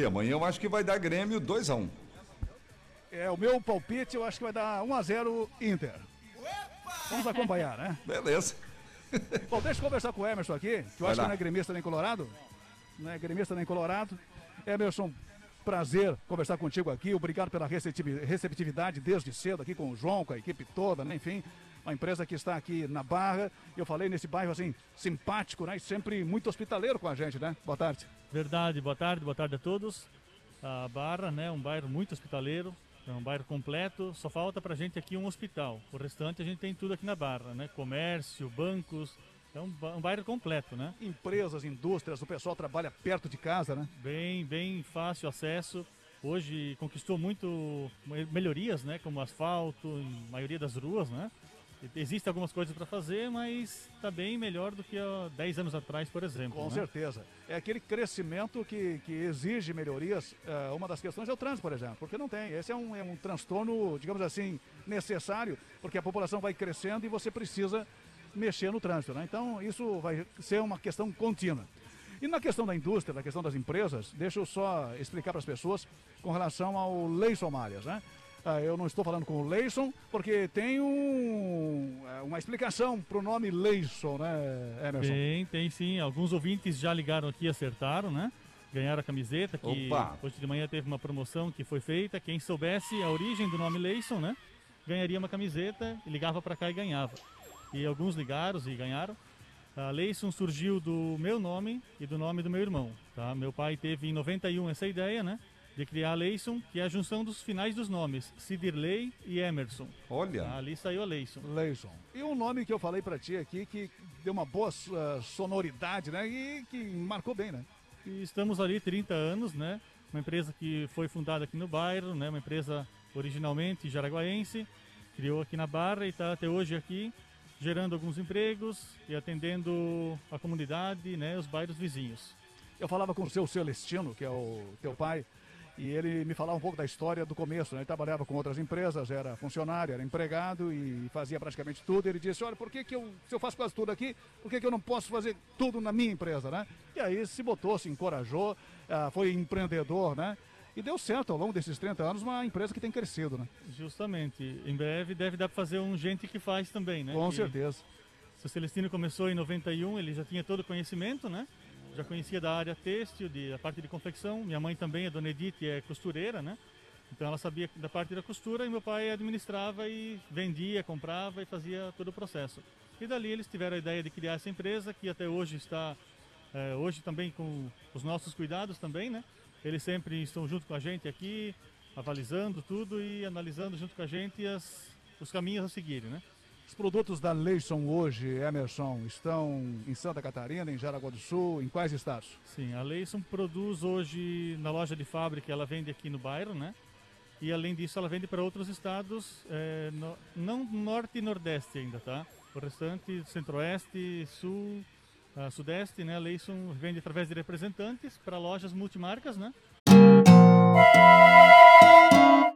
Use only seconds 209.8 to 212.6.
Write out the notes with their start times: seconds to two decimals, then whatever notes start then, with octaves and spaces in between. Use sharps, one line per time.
209.87 C#3 G3 A#3
210.26 A#2 F3 F#5
210.75 E5 F5 B5
210.94 F2
211.82 E4
212.11 C#4 D#4